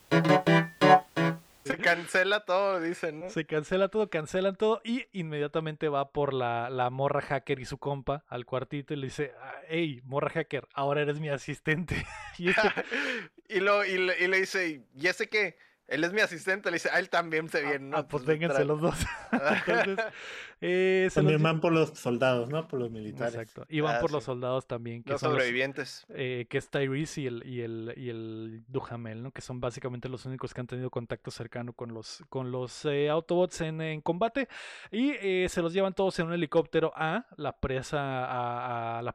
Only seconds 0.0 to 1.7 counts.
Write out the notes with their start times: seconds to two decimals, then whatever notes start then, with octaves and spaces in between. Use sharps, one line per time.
0.11 C#3 E3
0.24 E3
0.29 D3 F#3
0.47 E3 G3
0.81 D3 F#3
1.16 C#3 E3